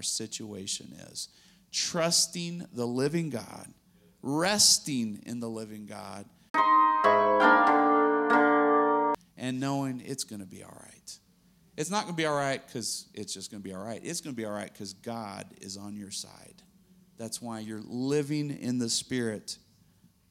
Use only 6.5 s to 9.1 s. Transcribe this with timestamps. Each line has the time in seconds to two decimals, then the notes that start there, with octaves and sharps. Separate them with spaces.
6.54 D#4 C6
7.04 G#2 E4 B5 C#6
7.40 A#3 D4 F5 G5
7.67 D3
8.30 D3 A#3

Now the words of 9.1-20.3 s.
and knowing it's going to be all right. It's not going to be all right because it's just going to be all right. It's going to be all right because God is on your side. That's why you're living in the Spirit.